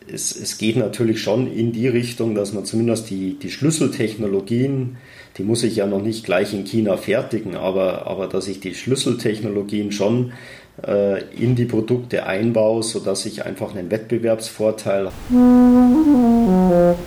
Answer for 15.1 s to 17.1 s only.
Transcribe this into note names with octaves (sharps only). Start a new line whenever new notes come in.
B3
D#4
D4
B3
A#3
F#3
F3